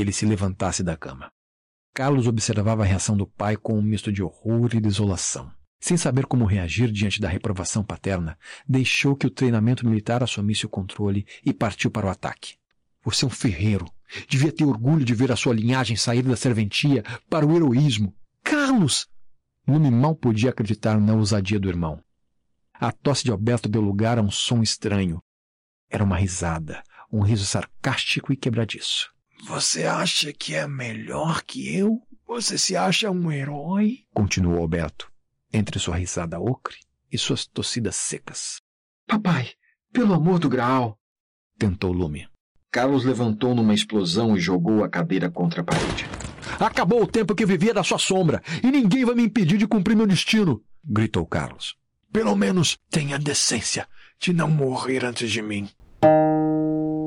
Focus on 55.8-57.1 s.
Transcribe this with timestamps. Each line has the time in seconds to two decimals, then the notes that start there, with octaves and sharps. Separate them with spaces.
56.03 D#3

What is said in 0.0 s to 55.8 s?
ele se levantasse da cama. Carlos observava a reação do pai com um misto de horror e desolação. Sem saber como reagir diante da reprovação paterna, deixou que o treinamento militar assumisse o controle e partiu para o ataque. Você é um ferreiro. Devia ter orgulho de ver a sua linhagem sair da serventia para o heroísmo. Carlos! Lume mal podia acreditar na ousadia do irmão. A tosse de Alberto deu lugar a um som estranho. Era uma risada, um riso sarcástico e quebradiço. Você acha que é melhor que eu? Você se acha um herói? Continuou Alberto, entre sua risada ocre e suas tossidas secas. Papai, pelo amor do Graal! tentou Lume. Carlos levantou numa explosão e jogou a cadeira contra a parede. Acabou o tempo que vivia da sua sombra e ninguém vai me impedir de cumprir meu destino! gritou Carlos. Pelo menos tenha decência de não morrer antes de mim.